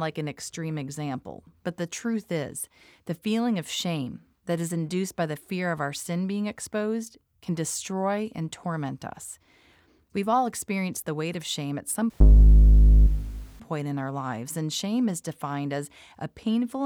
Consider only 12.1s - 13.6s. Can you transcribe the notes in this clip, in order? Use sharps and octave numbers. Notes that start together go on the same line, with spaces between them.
G#1